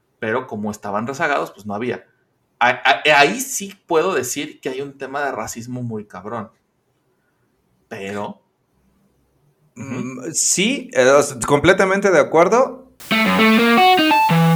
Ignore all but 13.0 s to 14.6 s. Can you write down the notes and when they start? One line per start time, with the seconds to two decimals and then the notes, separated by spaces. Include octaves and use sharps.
13.12 A3
13.26 F#2
13.39 A3
13.58 A#3
13.77 F#4
13.99 D#4
14.11 A5
14.31 E3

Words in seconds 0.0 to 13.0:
Pero como estaban rezagados, pues no había. Ahí sí puedo decir que hay un tema de racismo muy cabrón. Pero. Mm, sí, eh, completamente de acuerdo.